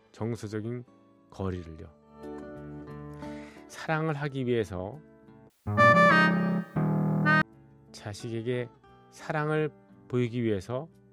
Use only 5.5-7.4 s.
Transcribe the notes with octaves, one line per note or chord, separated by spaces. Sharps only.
G#2
G2 A#2 D5
F3 G#3 D5
F3 G#3 D#4
D#3 G3
D#4